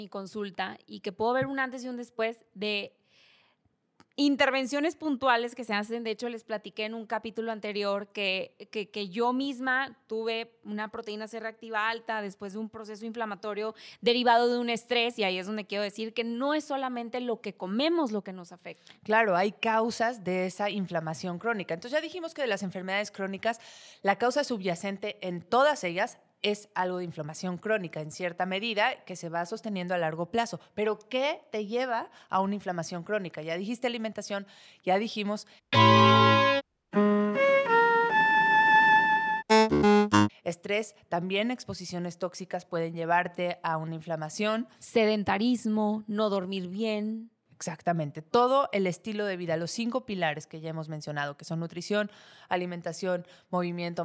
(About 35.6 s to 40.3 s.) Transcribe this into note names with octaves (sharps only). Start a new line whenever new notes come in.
A2 C#4 G4 B5 C6
G#3
C#5
A#4
A5
A3
D2
G#3
G#2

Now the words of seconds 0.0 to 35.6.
mi consulta y que puedo ver un antes y un después de intervenciones puntuales que se hacen. De hecho, les platiqué en un capítulo anterior que, que, yo misma tuve una proteína C reactiva alta después de un proceso inflamatorio derivado de un estrés y ahí es donde quiero decir que no es solamente lo que comemos lo que nos afecta. Claro, hay causas de esa inflamación crónica. Entonces ya dijimos que de las enfermedades crónicas, la causa subyacente en todas ellas es algo de inflamación crónica en cierta medida que se va sosteniendo a largo plazo. Pero ¿qué te lleva a una inflamación crónica? Ya dijiste alimentación, ya dijimos